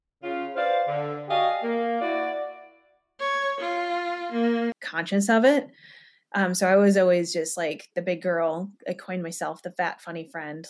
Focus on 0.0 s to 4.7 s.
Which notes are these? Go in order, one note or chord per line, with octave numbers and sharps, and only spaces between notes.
C#3 F4
B4 C5 D5 F5
D3
F#4 G4 D5 D#5 F5 G#5
A#3
E4 F#4 D5
C#5
F4
A#3